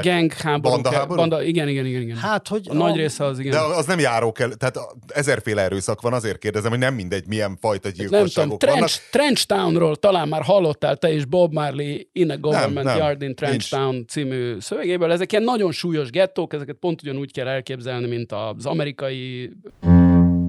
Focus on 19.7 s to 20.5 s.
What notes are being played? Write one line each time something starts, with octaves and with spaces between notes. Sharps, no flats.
F2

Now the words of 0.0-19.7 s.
gang háború. Banda háború? Banda, igen, igen, igen. igen. Hát, hogy a nagy része az, igen. De az nem járó kell, tehát ezerféle erőszak van, azért kérdezem, hogy nem mindegy, milyen fajta nem tudom, gyilkosságok vannak. Trench, Trench Townról talán már hallottál te is Bob Marley In a Government nem, Yard in Trench nincs. Town című szövegéből. Ezek ilyen nagyon súlyos gettók, ezeket pont ugyanúgy kell elképzelni, mint az amerikai,